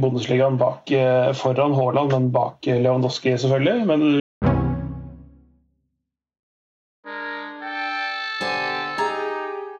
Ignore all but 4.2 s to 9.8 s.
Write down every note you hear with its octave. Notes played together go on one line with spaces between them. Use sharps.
C#2 G2 C3 E3 B3 C#4
G#3 D4 A#4
A4 G5
B2 D3 G4 C5 G#5
D#4 G4 G#4 A#5